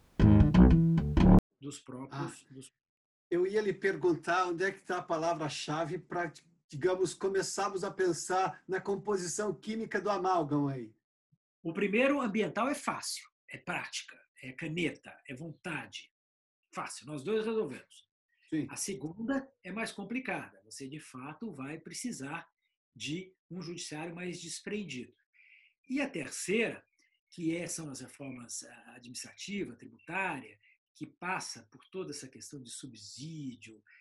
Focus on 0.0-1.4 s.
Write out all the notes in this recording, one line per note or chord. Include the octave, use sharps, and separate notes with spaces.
D#2 G#2
D3
B1 F3
E3
D2
D1 F4